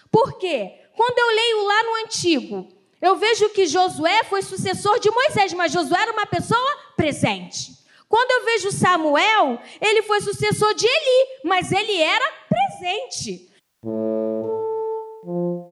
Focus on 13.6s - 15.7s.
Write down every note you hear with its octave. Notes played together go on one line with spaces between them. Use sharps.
A2
A4
F3